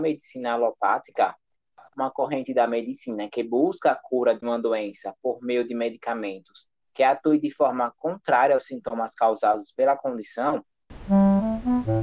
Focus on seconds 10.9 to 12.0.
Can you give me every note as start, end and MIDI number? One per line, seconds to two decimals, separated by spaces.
11.09 11.36 55
11.41 11.55 57
11.65 11.78 59
11.85 11.99 45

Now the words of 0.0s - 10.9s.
medicina alopática, uma corrente da medicina que busca a cura de uma doença por meio de medicamentos que atue de forma contrária aos sintomas causados pela condição,